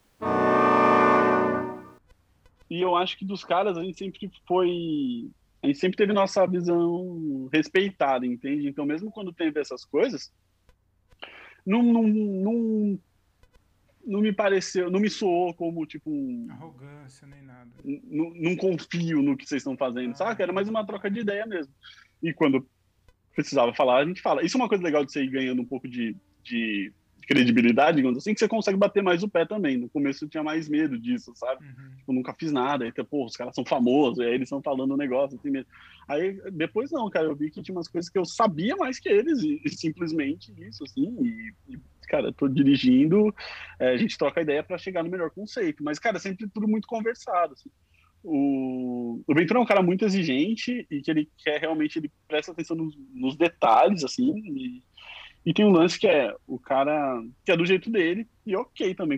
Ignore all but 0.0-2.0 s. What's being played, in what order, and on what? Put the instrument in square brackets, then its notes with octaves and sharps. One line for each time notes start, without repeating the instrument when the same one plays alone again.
[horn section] F#2 B2 A3 D4 D#4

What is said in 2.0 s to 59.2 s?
e eu acho que dos caras a gente sempre foi. A gente sempre teve nossa visão respeitada, entende? Então, mesmo quando teve essas coisas, não, não, não, não me pareceu, não me soou como tipo um. Arrogância, nem nada. Não, não confio no que vocês estão fazendo, ah, sabe? Era mais uma troca de ideia mesmo. E quando precisava falar, a gente fala. Isso é uma coisa legal de você ir ganhando um pouco de, de credibilidade, digamos assim, que você consegue bater mais o pé também. No começo eu tinha mais medo disso, sabe? Uhum. Tipo, nunca fiz nada, aí, pô, os caras são famosos, aí eles estão falando um negócio, assim mesmo. Aí depois não, cara, eu vi que tinha umas coisas que eu sabia mais que eles, e, e simplesmente isso, assim, e, e cara, eu tô dirigindo, é, a gente troca ideia para chegar no melhor conceito, mas, cara, sempre tudo muito conversado, assim. O, o Ventura é um cara muito exigente e que ele quer realmente, ele presta atenção nos, nos detalhes, assim, e, E tem um lance que é o cara que é do jeito dele, e ok também.